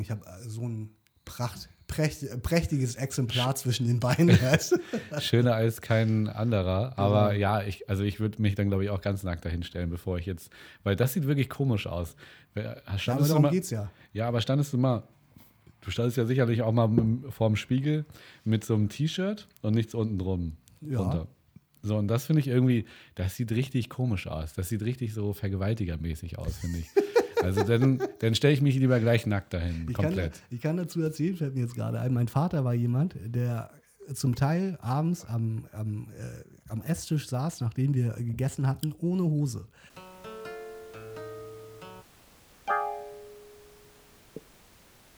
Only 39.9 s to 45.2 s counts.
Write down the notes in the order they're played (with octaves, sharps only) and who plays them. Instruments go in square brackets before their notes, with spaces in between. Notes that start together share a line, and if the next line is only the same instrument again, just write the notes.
[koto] F#3
A3
F4
A2
D#4
F#3
[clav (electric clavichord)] G#4 D5 F5 G5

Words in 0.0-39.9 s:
Ich habe äh, so einen Pracht, prächt, prächtiges Exemplar zwischen den Beinen. Schöner als kein anderer. Aber ja, ich, also ich würde mich dann, glaube ich, auch ganz nackt dahinstellen, bevor ich jetzt. Weil das sieht wirklich komisch aus. Aber Standest du darum mal, geht's ja. ja, aber standest du mal. Du standest ja sicherlich auch mal vorm Spiegel mit so einem T-Shirt und nichts unten drum. Ja. Drunter. So, und das finde ich irgendwie, das sieht richtig komisch aus. Das sieht richtig so vergewaltigermäßig aus, finde ich. Also dann, dann stelle ich mich lieber gleich nackt dahin, Ich kann, komplett. ich kann dazu erzählen, fällt mir jetzt gerade ein, mein Vater war jemand, der zum Teil abends am, am, äh, am Esstisch saß, nachdem wir gegessen hatten, ohne Hose.